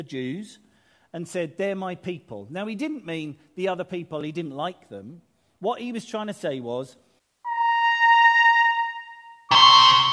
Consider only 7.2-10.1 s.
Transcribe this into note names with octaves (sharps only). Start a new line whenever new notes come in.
A#5
C3 C6 C#6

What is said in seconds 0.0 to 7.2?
Jews, and said, They're my people. Now, he didn't mean the other people, he didn't like them. What he was trying to say was,